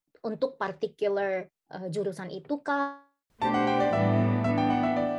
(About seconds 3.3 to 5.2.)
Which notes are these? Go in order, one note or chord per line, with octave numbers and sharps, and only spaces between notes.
B2 A3 D4 G4 C5 A5
F#5
G5
D5
A2 E3 G3 B3 D4 E5
E3 B3 D4 E5
G5
F#5
E5
D5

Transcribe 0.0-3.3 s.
untuk particular uh, jurusan itu kah